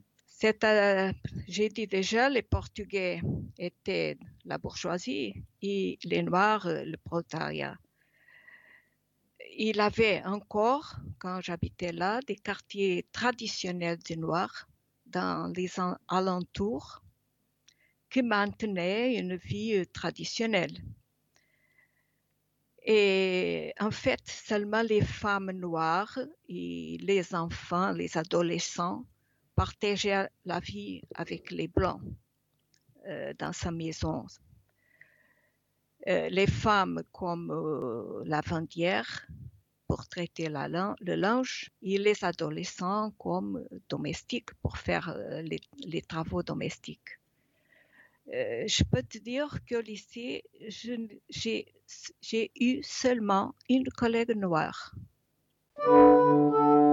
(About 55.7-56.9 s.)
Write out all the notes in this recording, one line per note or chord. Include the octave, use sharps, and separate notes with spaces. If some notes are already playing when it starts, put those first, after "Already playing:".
D5
D3 B4
D3
D3 A4